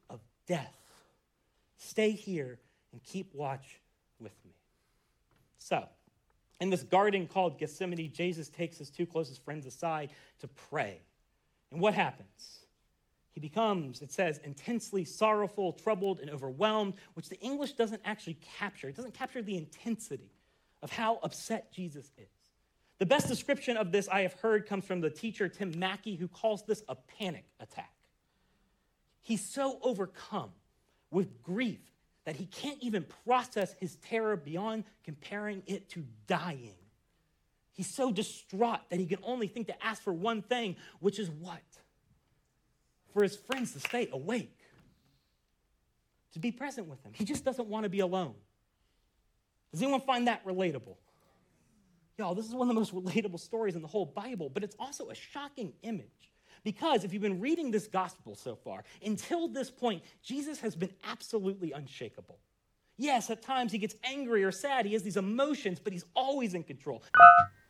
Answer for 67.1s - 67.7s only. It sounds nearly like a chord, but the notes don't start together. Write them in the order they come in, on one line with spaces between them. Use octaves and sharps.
F#6 D#6 F5 E6